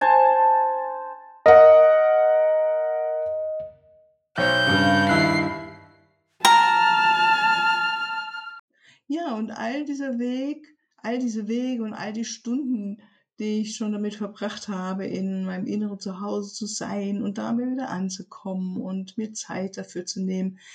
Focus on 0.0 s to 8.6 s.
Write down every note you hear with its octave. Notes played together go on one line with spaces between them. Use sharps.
C5 G#5 A5
A#4 D#5 F#5
B1 C5 C#5 G6
G2 C#3
D#2 E4 F#6 C7
A5 A#5 F6